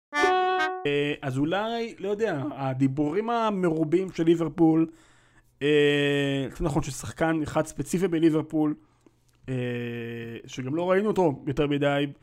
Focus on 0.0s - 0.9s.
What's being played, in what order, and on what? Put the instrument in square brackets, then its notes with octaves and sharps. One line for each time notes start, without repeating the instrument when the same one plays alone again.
[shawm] D4 [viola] F#4
[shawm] D#4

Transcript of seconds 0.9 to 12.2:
אז אולי, לא יודע, הדיבורים המרובים של ליברפול, נכון ששחקן אחד ספציפי בליברפול, אה, שגם לא ראינו אותו יותר מדי,